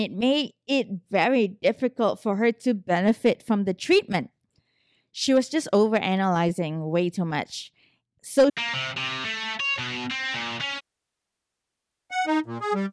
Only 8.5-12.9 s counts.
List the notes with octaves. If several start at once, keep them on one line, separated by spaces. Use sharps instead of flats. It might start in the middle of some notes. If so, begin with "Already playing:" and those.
A#3
C3
C3
A3
C#5
B2
C4
A#2
C#4
F#5
D#4
A#2
G#4
G3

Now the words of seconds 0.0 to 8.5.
it made it very difficult for her to benefit from the treatment. She was just over analyzing way too much. So